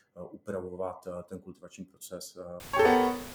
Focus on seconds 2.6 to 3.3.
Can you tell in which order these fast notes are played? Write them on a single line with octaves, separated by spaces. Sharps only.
C#5 G4 A4 A#4 B3